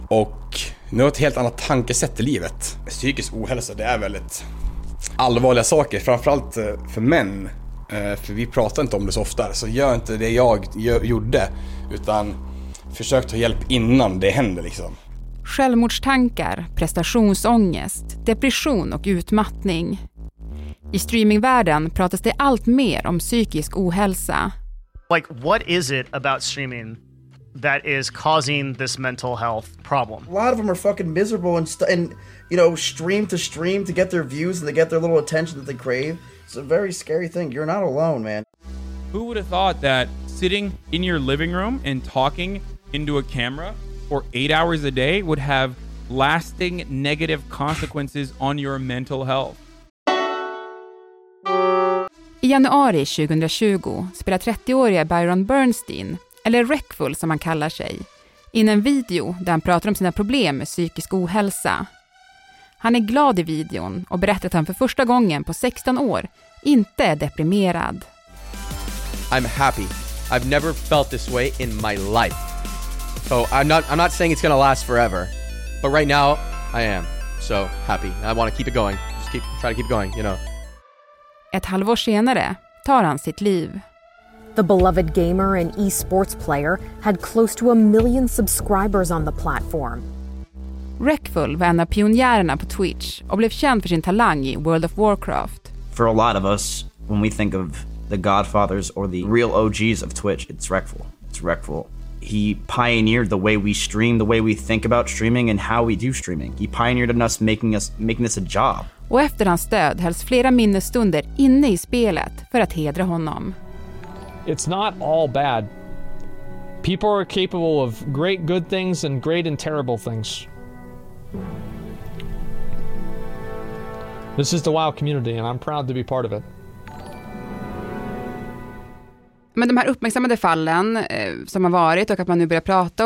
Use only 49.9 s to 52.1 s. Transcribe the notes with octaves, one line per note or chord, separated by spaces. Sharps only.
F#4 A4 E5
F#3 G4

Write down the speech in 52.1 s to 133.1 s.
I januari 2020 spelar 30-åriga Byron Bernstein, eller Reckful som han kallar sig, in en video där han pratar om sina problem med psykisk ohälsa. Han är glad i videon och berättar att han för första gången på 16 år inte är deprimerad. I'm happy. I've never felt this way in my life. So I'm not I'm not saying it's gonna last forever, but right now I am. So happy. I want to keep it going. Just keep try to keep going, you know. Ett halvår senare tar han sitt liv. The beloved gamer and esports player had close to a million subscribers on the platform. Reckful var en av pionjärerna på Twitch och blev känd för sin talang i World of Warcraft. For a lot of us, when we think of the godfathers or the real OGs of Twitch, it's Reckful. It's Reckful. He pioneered the way we stream, the way we think about streaming, and how we do streaming. He pioneered in us making us making this a job. Och efter hans död hölls flera minnesstunder inne i spelet för att hedra honom. It's not all bad. People are capable of great good things and great and terrible things. This is the WoW community, and I'm proud to be part of it. Men de här uppmärksammade fallen eh, som har varit och att man nu börjar prata